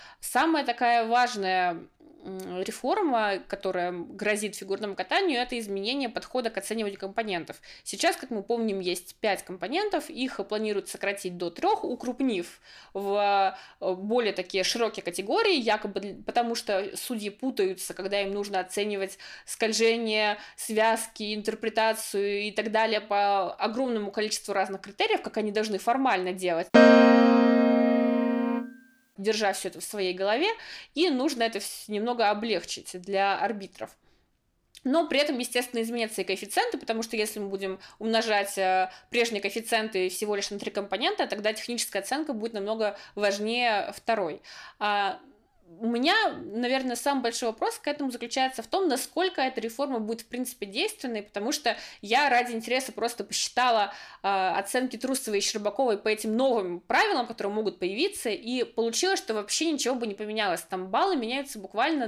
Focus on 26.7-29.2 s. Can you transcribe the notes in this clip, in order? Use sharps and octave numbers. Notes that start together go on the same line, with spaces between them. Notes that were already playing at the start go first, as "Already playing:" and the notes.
A#3 C4 D#5 G6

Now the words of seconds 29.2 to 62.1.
держа все это в своей голове, и нужно это немного облегчить для арбитров. Но при этом, естественно, изменятся и коэффициенты, потому что если мы будем умножать э, прежние коэффициенты всего лишь на три компонента, тогда техническая оценка будет намного важнее второй. У меня, наверное, самый большой вопрос к этому заключается в том, насколько эта реформа будет, в принципе, действенной, потому что я ради интереса просто посчитала э, оценки Трусовой и Щербаковой по этим новым правилам, которые могут появиться, и получилось, что вообще ничего бы не поменялось. Там баллы меняются буквально